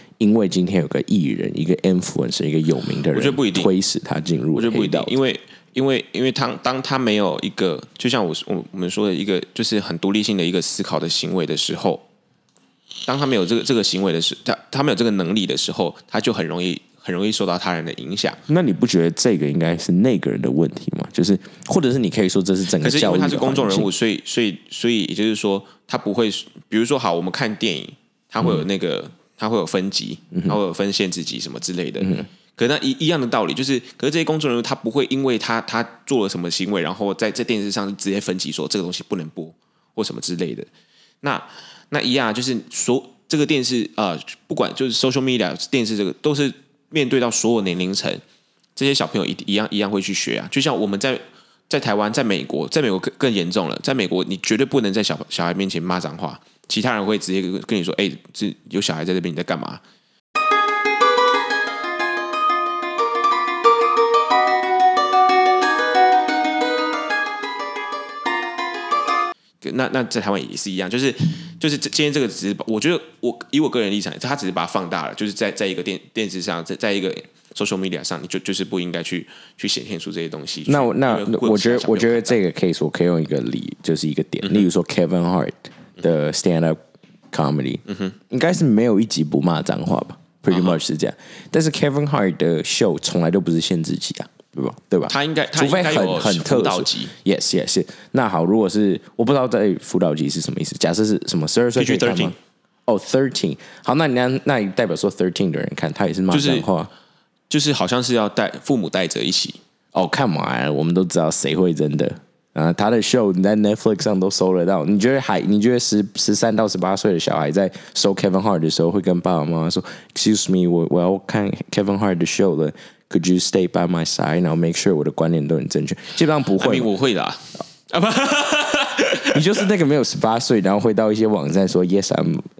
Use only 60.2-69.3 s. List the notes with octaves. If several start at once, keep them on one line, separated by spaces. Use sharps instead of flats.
D#5 D#6
G#4
G#4
G#4
B4 D6
B4 B5
B5
G#4 A#5
D#5 G#5
D#5 F5
F4
F4 G#5
D#5
D#5 D#6
F4
D#5
F4
A#4 D6
F4
D6
F4 B5
F4
A#4 D6
F4 D#6
A#4 D6
D#5 D6
F#4 B5
F#4
F#4
F#4
D5
F#4
F#4
D5
D#4 G#5
B4
F#4
D#4
D#4 F#5
D#4
B4 D#5
D#4
D5 F5
G#4 G#5
G#4
G#4 B5
D5
G#4
D5
D5
F4 A#5
F4
F4 B5
G#4
D5 D6
F4 D#6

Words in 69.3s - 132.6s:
那那在台湾也是一样，就是就是今天这个只是，我觉得我以我个人立场，他只是把它放大了，就是在在一个电电视上，在在一个。social media 上，你就就是不应该去 去显现出这些东西。那那我觉得，我觉得这个 case 我可以用一个理，就是一个点，例如说 Kevin Hart 的 stand up comedy，嗯哼，应该是没有一集不骂脏话吧？Pretty much 是这样。但是 Kevin Hart 的 show 从来都不是限制级啊，对吧？对吧？他应该，除非很很特殊级。Yes Yes。那好，如果是我不知道在辅导级是什么意思，假设是什么十二岁可以看吗？哦，thirteen。好，那你那那代表说 thirteen 的人看他也是骂脏话。就是好像是要带父母带着一起哦，看嘛，我们都知道谁会真的啊？他的 show 你在 Netflix 上都搜得到。你觉得还？你觉得十十三到十八岁的小孩在搜 Kevin Hart 的时候，会跟爸爸妈妈说：“Excuse me，我我要看 Kevin Hart 的 show 了，Could you stay by my side？然后 make sure 我的观念都很正确。”基本上不会，我会的啊 不。你就是那个没有十八岁，然后会到一些网站说 “Yes I'm”。